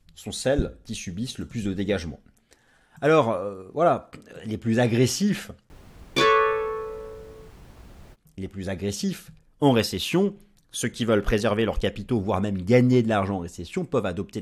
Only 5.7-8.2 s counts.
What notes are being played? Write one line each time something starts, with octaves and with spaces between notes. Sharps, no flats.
A4 B4 C#5 D6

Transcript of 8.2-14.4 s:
les plus agressifs en récession, ceux qui veulent préserver leurs capitaux, voire même gagner de l'argent en récession, peuvent adopter